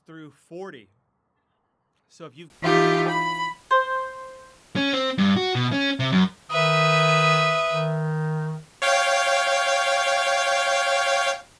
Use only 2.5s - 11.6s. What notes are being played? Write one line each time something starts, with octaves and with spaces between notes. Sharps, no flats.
E3 D#4 F4 G4
B5
C5
C#4
C4
G2
F#4
B2
C#4
C3
F#2
D#3 B4 E5 D#6
D#3
C#5 F5 G5